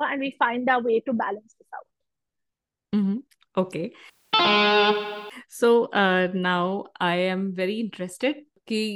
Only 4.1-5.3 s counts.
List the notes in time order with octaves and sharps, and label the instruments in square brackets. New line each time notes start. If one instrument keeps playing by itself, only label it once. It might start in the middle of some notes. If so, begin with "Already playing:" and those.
[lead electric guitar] A4
F4
G#3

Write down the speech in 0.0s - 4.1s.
And we find our way to balance this out. Mm-hmm. Okay.